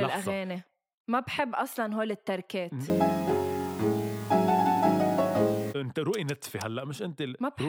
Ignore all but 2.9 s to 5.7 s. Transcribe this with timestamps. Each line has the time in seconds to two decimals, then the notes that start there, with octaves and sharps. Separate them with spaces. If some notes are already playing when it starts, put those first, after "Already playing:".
Already playing: F#2 E3 G#3 C5 D#5
3.00 E5 G#5
3.27 F#2 C#3 F#3
3.79 A2 G#3
4.30 G#2 F#3 E5 G#5
4.48 F#5 A5
4.59 G#5
4.66 F#5 A5
4.82 G#2 D#3 F#3 E5 G#5
5.00 D#5 F#5
5.18 C#5 E5
5.35 A2 G#3 C5 D#5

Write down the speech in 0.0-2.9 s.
الأغاني ما بحب أصلا هول التركات.